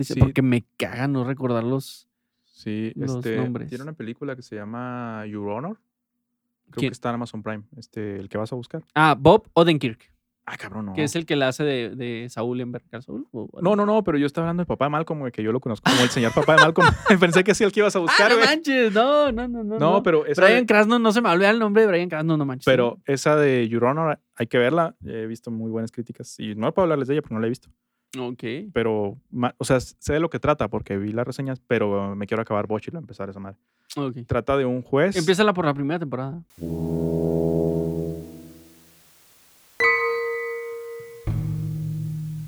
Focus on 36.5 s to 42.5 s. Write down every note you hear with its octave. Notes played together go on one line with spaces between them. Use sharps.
E2 D#3
A#4 C6 D#6 B6 C#7
A#1 A2 D#3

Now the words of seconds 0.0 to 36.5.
Dice, Sí. porque me caga no recordar los. Sí, Los este, nombres. tiene una película que se llama Your Honor. Creo ¿Quién? que está en Amazon Prime, este, el que vas a buscar. Ah, Bob Odenkirk, Ah, cabrón, no. que es el que la hace de, de Saúl en Saul. o- No, no, no, pero yo estaba hablando del papá de Malcolm, que yo lo conozco como el señor papá de Malcolm. Pensé que sí el que ibas a Ah, buscar, no güey. manches, no, no, no, no. no, pero esa, Brian de, Crasno, no se me olvida el nombre de Brian Crasno, no manches. pero esa de Your Honor hay que verla. He visto muy buenas críticas y no puedo hablarles de ella porque no la he visto. Ok. Pero, o sea, sé de lo que trata porque vi las reseñas, pero me quiero acabar Bosch y lo empezar esa madre. ok. Trata de un juez. Empieza por la primera temporada.